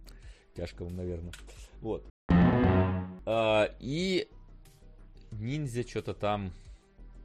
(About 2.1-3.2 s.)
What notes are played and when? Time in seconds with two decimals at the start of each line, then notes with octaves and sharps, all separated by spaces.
2.30 F2
2.41 B2
2.53 B2
2.64 F#2